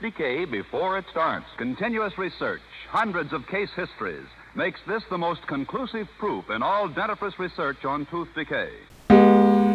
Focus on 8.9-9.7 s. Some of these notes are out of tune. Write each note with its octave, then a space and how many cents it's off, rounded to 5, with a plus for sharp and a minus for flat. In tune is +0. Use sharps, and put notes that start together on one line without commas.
G#3 +0 B3 -45 G4 +0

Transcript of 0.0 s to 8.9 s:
decay before it starts. Continuous research, hundreds of case histories, makes this the most conclusive proof in all dentifrice research on tooth decay.